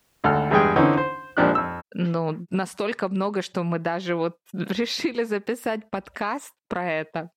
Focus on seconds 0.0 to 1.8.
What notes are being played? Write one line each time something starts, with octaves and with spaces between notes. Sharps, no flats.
G#1 D2 A4 F6
E2 G2 G#3 G#4 G5
D3 E3 C4 C#4 D#4
C5
G#1 A#2 F3 D4 G4 F#6
F2 E6